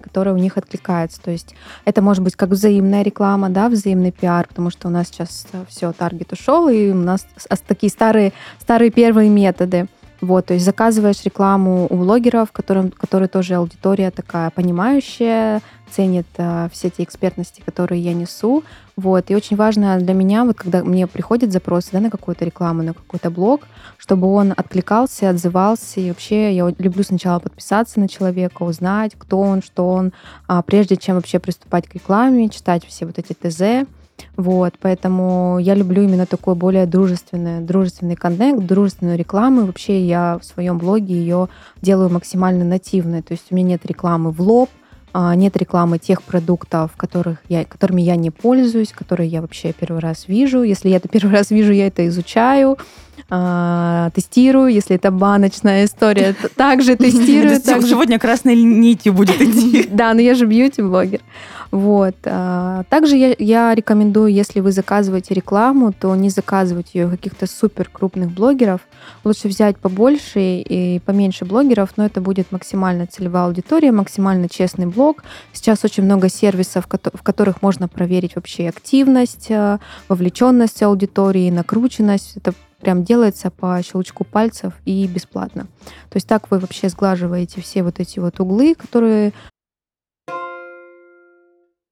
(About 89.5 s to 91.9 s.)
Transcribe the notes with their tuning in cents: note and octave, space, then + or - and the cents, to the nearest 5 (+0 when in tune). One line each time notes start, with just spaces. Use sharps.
F4 +0 C5 +0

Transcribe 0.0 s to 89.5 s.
и которая у них откликается. То есть это может быть как взаимная реклама, да, взаимный пиар, потому что у нас сейчас все, таргет ушел, и у нас такие старые, старые первые методы. Вот, то есть заказываешь рекламу у блогеров, которым, которые тоже аудитория такая понимающая, ценит а, все те экспертности, которые я несу. Вот. И очень важно для меня, вот когда мне приходят запросы да, на какую-то рекламу, на какой-то блог, чтобы он откликался, отзывался. И вообще я люблю сначала подписаться на человека, узнать, кто он, что он, а, прежде чем вообще приступать к рекламе, читать все вот эти ТЗ. Вот, поэтому я люблю именно такой более дружественный, дружественный контент, дружественную рекламу. Вообще я в своем блоге ее делаю максимально нативной. То есть у меня нет рекламы в лоб, а, нет рекламы тех продуктов, которых я, которыми я не пользуюсь, которые я вообще первый раз вижу. Если я это первый раз вижу, я это изучаю, а, тестирую. Если это баночная история, то также тестирую. Сегодня красной нитью будет идти. Да, но я же бьюти-блогер. Вот. А, также я, я рекомендую, если вы заказываете рекламу, то не заказывать ее каких-то супер крупных блогеров. Лучше взять побольше и поменьше блогеров, но это будет максимально целевая аудитория, максимально честный блог. Сейчас очень много сервисов, в которых можно проверить вообще активность, э, вовлеченность аудитории, накрученность. Это прям делается по щелчку пальцев и бесплатно. То есть так вы вообще сглаживаете все вот эти вот углы, которые,